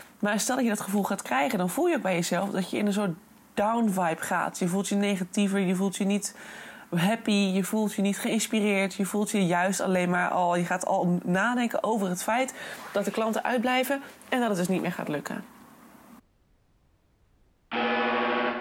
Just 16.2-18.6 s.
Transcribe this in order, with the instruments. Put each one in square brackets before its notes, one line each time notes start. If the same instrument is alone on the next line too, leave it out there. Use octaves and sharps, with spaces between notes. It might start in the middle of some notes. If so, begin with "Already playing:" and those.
[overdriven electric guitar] A#2 B3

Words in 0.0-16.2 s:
Maar stel dat je dat gevoel gaat krijgen, dan voel je bij jezelf dat je in een soort down vibe gaat. Je voelt je negatiever, je voelt je niet happy, je voelt je niet geïnspireerd, je voelt je juist alleen maar al, je gaat al nadenken over het feit dat de klanten uitblijven en dat het dus niet meer gaat lukken.